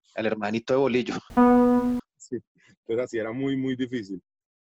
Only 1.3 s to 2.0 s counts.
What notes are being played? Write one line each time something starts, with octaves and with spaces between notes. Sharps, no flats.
B3